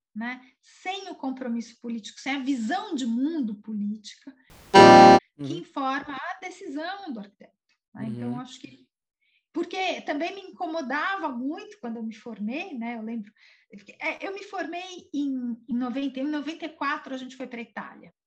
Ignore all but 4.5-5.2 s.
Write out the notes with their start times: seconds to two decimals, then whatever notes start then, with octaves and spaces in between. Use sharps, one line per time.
4.75 A#2 F3 G3 C4 D#4 G4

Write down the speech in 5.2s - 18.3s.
que uhum. informa a decisão do arquiteto. Né? Uhum. Então, acho que. Porque também me incomodava muito quando eu me formei, né? Eu lembro. É, eu me formei em, em 90, em 94 a gente foi para a Itália.